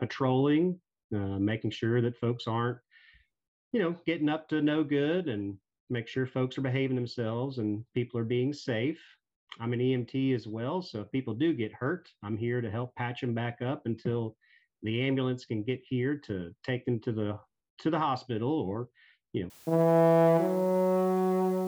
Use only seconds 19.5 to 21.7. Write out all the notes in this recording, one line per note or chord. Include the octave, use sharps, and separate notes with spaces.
E3
F#3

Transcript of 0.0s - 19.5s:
patrolling, uh, making sure that folks aren't, you know, getting up to no good and make sure folks are behaving themselves and people are being safe. I'm an EMT as well. So if people do get hurt, I'm here to help patch them back up until the ambulance can get here to take them to the to the hospital or you know